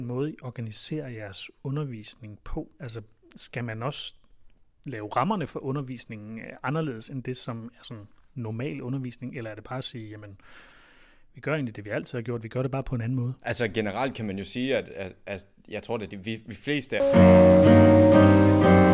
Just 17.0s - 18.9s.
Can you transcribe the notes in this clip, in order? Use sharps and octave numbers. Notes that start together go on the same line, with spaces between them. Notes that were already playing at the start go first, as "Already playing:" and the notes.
Already playing: C#4
F#2 D#3 F#3 A#3
G2 D#3 F#3 A#3
G2 G3 C4 D#4 G4
F#2 G3 C4 D#4 G4